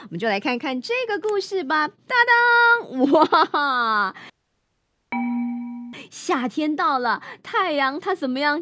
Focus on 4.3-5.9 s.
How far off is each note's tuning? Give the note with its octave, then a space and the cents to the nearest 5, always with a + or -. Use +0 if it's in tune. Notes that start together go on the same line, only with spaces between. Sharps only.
B3 -45 G5 +0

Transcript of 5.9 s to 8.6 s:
夏天到了，太阳它怎么样？